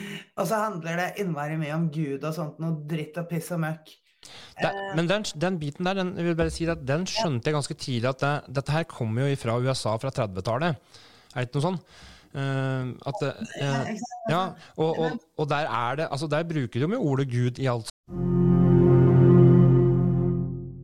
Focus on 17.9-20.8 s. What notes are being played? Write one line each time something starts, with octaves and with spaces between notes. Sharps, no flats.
F#1 C3 F3